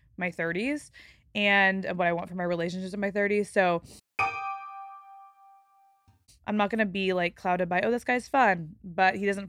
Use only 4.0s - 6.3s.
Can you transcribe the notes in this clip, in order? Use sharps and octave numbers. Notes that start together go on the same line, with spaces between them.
G5 D6 D#6 D7 D#7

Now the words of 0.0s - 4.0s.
my 30s and what I want for my relationships in my 30s. So